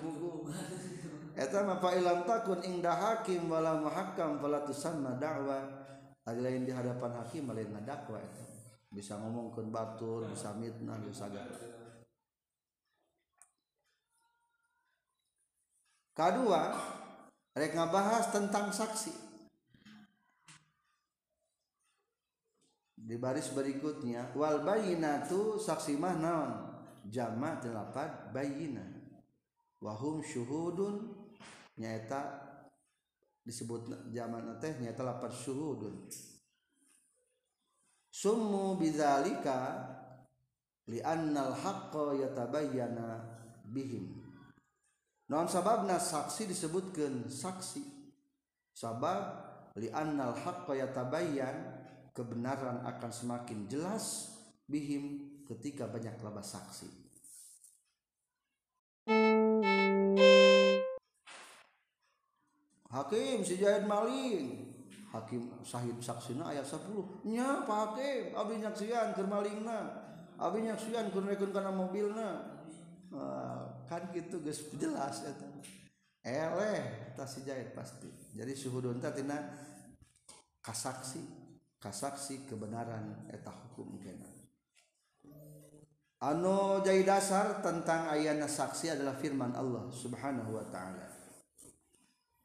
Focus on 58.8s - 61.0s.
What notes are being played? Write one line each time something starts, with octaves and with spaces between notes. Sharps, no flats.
A3 A4
G3 A4
C5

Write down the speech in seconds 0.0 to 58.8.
buku eta mah fa ilam takun ingda hakim wala muhakkam fala tusamma da'wa ari lain di hadapan hakim lain ngadakwa eta bisa ngomongkeun batur bisa mitnah bisa segala kedua rek ngabahas tentang saksi. Di baris berikutnya wal bayinatu saksi mah naon? Jama delapan bayina wahum syuhudun nyata disebut zaman teh nyata lapan syuhudun summu li annal haqqa yatabayyana bihim. Non sababna saksi disebutkan saksi? Sabab li annal haqqa yatabayyan kebenaran akan semakin jelas bihim ketika banyak labas saksi.